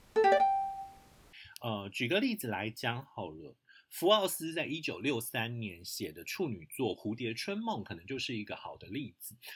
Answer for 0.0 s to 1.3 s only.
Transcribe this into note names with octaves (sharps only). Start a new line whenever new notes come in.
A4
G4
D5
G5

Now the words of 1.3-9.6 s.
呃，举个例子来讲好了，福奥斯在一九六三年写的处女作《蝴蝶春梦》可能就是一个好的例子。